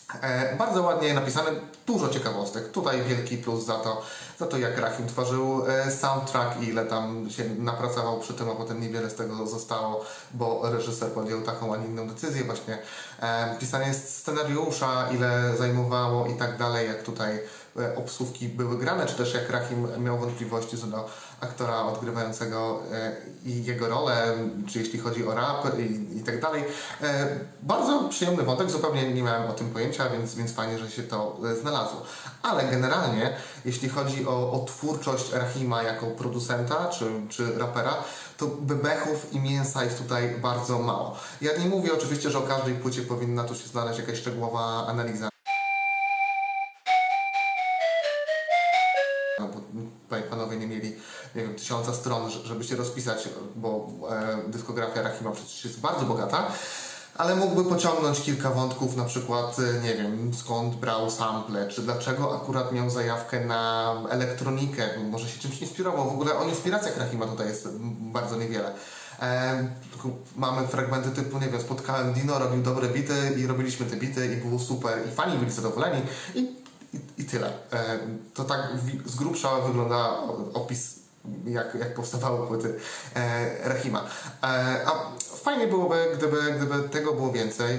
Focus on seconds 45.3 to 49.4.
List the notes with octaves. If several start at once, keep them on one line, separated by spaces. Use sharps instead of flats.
G5
F#5
G5
G5
F#5
E5
D5
D#5
F5
F#5
C#5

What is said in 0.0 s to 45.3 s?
bardzo ładnie napisane, dużo ciekawostek. Tutaj wielki plus za to, za to jak Rahim tworzył e, soundtrack i ile tam się napracował przy tym, a potem niewiele z tego zostało, bo reżyser podjął taką, a nie inną decyzję. Właśnie e, pisanie scenariusza, ile zajmowało i tak dalej, jak tutaj E, obsłówki były grane, czy też jak Rahim miał wątpliwości co do aktora odgrywającego e, i jego rolę, czy jeśli chodzi o rap i, i tak dalej. E, bardzo przyjemny wątek, zupełnie nie miałem o tym pojęcia, więc, więc fajnie, że się to znalazło. Ale generalnie, jeśli chodzi o, o twórczość Rahima jako producenta czy, czy rapera, to bebechów i mięsa jest tutaj bardzo mało. Ja nie mówię oczywiście, że o każdej płycie powinna tu się znaleźć jakaś szczegółowa analiza,